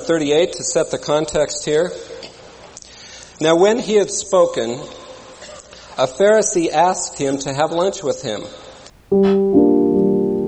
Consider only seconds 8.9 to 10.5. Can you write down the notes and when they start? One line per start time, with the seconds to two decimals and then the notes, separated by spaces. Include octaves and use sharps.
9.11 G3
9.53 A#3 D4 F4
9.94 G3